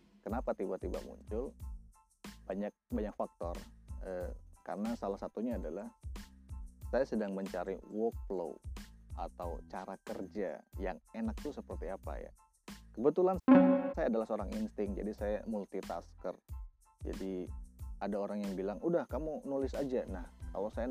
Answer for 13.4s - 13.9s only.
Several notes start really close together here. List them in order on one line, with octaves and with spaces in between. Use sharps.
C4 C#4 F#3